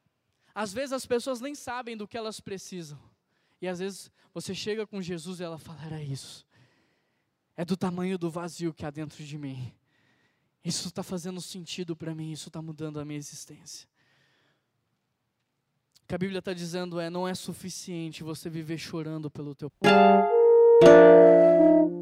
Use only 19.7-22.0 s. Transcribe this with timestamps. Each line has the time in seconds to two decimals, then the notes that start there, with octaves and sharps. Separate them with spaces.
19.84 G3 G#4 F5 A5
20.32 A#4
20.81 F3 D4 E5
21.58 D#4